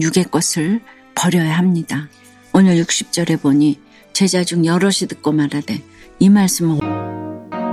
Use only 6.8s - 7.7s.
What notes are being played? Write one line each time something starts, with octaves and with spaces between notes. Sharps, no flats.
G#2 F#3 A#3 D#4
F#3 A#3 D#4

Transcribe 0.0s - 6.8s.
육의 것을 버려야 합니다. 오늘 60절에 보니 제자 중 여럿이 듣고 말하되 이 말씀은